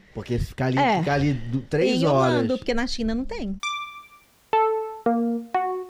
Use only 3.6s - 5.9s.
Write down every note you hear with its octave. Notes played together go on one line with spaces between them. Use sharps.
D6
A4
A#3
F#4